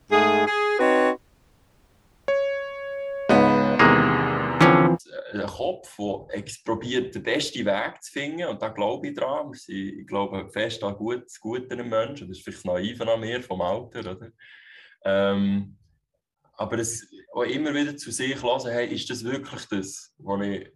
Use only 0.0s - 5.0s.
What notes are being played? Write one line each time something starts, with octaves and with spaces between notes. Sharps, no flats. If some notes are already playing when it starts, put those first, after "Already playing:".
G#2 A3 G#4
G#4
C4 D#4 F#4 B4 C#5
C#5
C#2 G#2 B3
E2 C3 D#3 G#3 A#3
D3 E3 F3 C4 C#4